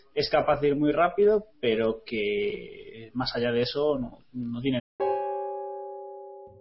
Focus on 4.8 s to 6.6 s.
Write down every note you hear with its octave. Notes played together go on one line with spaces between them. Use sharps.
G4 C5 C#5 G#5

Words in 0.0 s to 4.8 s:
es capaz de ir muy rápido, pero que más allá de eso no, no tiene